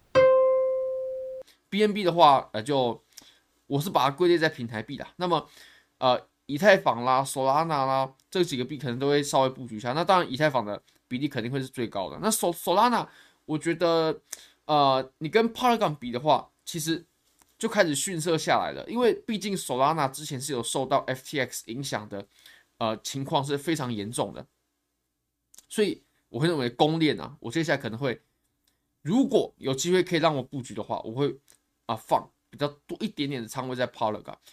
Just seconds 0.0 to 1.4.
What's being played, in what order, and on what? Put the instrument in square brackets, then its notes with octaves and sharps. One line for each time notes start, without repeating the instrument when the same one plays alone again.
[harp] C5